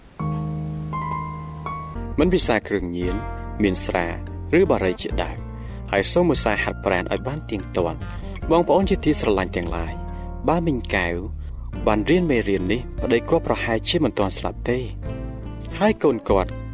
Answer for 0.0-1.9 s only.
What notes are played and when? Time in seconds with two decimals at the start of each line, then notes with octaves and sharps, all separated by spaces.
0.19 D#2 D#3 G#3 C#6
0.93 C6
1.02 B5
1.11 C6
1.66 C#6